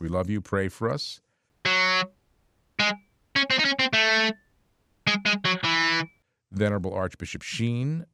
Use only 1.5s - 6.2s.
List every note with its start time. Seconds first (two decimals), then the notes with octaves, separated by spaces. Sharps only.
1.66 F#3
2.80 G#3
3.36 C#4
3.51 C4
3.59 D#4
3.65 C#4
3.79 C4
3.93 A3
5.07 G#3
5.26 G#3
5.45 F#3
5.65 E3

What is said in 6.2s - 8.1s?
Venerable Archbishop Sheen,